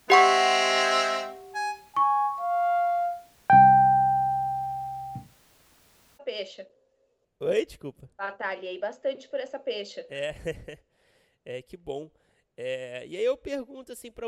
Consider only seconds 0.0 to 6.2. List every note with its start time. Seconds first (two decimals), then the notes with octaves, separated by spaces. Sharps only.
0.10 G#3 C4 G4 E5 F#5 C#6
1.55 G#5
1.96 G#5 C#6
2.41 F5
3.50 C2 G5